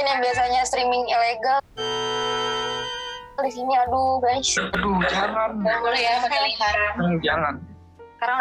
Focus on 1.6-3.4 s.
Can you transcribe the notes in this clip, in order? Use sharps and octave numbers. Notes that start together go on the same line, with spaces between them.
B2 A4 B4 A#5 G6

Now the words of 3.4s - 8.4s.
di sini aduh guys. aduh jangan, Nggak boleh ya pakai lingkaran. Hmm, jangan. Sekarang